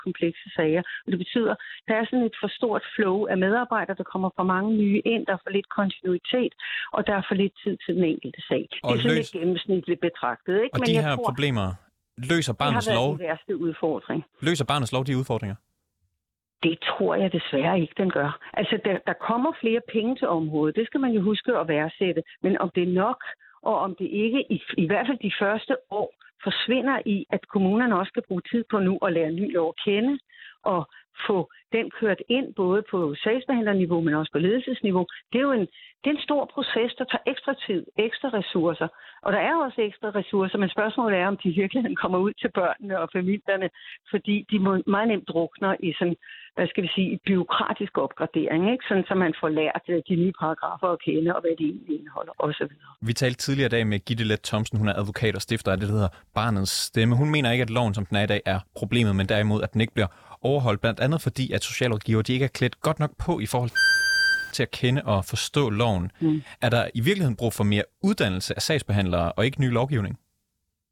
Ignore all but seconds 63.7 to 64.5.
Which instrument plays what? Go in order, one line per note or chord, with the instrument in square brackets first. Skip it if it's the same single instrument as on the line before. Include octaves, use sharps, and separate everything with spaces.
[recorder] G6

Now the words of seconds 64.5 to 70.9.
til at kende og forstå loven. Mm. Er der i virkeligheden brug for mere uddannelse af sagsbehandlere og ikke ny lovgivning?